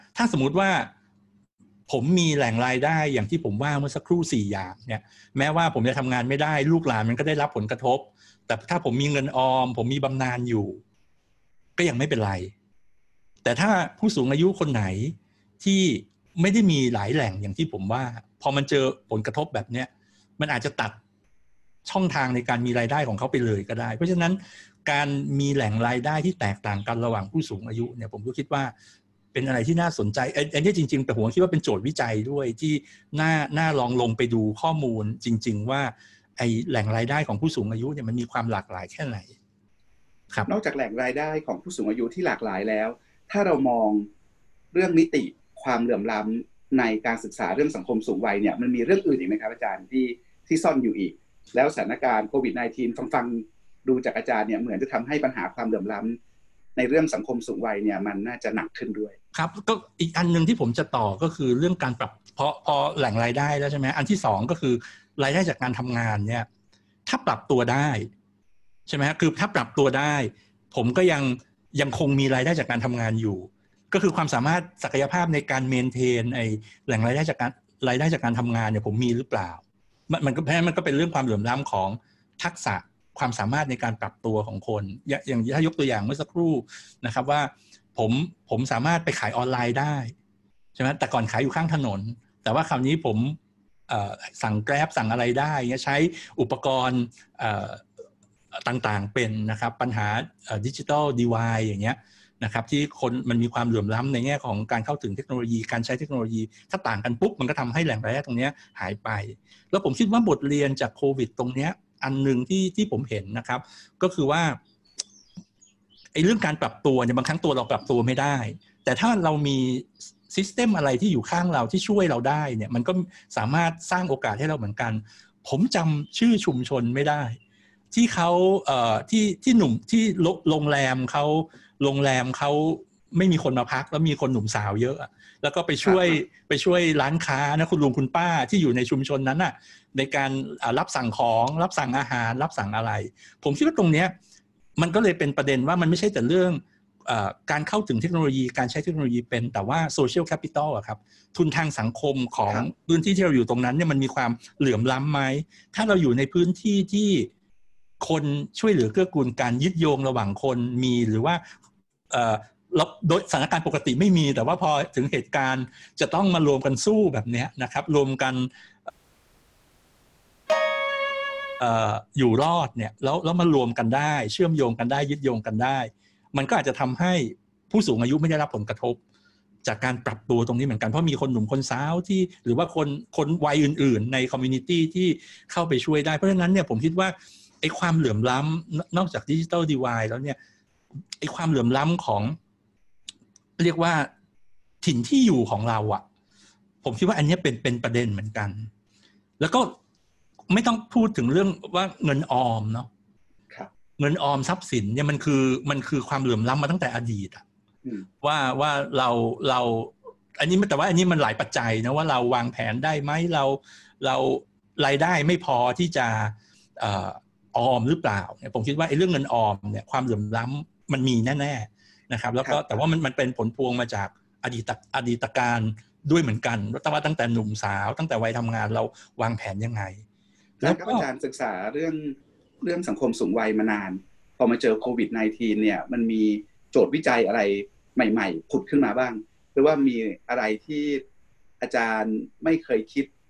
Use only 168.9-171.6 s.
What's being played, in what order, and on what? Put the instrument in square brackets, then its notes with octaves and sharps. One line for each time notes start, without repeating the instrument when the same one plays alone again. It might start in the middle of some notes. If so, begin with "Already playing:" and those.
[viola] C#5 [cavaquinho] D#5 A#5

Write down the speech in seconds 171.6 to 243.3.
อยู่รอดเนี่ยแล้วแล้วมารวมกันได้ เชื่อมโยงกันได้ยึดโยงกันได้มันก็อาจจะทำให้ผู้สูงอายุไม่ได้รับผลกระทบจากการปรับตัวตรงนี้เหมือนกันเพราะมีคนหนุ่มคนสาวที่ หรือว่าคนคนวัยอื่น ๆ ในคอมมูนิตี้ที่เข้าไปช่วยได้เพราะฉะนั้นเนี่ยผมคิดว่าไอ้ความเหลื่อมล้ำนอกจากดิจิตอลดีวายแล้วเนี่ยไอ้ความเหลื่อมล้ำของเรียกว่าถิ่นที่อยู่ของเราอะผมคิดว่าอันนี้เป็นเป็นประเด็นเหมือนกันแล้วก็ไม่ต้องพูดถึงเรื่องว่าเงินออมเนาะเงินออมทรัพย์สินเนี่ยมันคือมันคือความเหลื่อมล้ำมาตั้งแต่อดีตอะว่าว่าเราเราอันนี้แต่ว่าอันนี้มันหลายปัจจัยนะว่าเราวางแผนได้ไหมเราเรารายได้ไม่พอที่จะออมหรือเปล่าเนี่ยผมคิดว่าไอ้เรื่องเงินออมเนี่ยความเหลื่อมล้ำมันมีแน่ๆนะครับ แล้วก็แต่ว่ามันมันเป็นผลพวงมาจากอดีตอดีตการด้วยเหมือนกันแต่ว่าตั้งแต่หนุ่มสาว ตั้งแต่วัยทำงานเราวางแผนยังไงแล้วอาจารย์ศึกษาเรื่องเรื่องสังคมสูงวัยมานาน พอมาเจอโควิด -19 เนี่ยมันมี โจทย์วิจัยอะไรใหม่ๆผุดขึ้นมาบ้างหรือว่ามีอะไรที่อาจารย์ไม่เคยคิด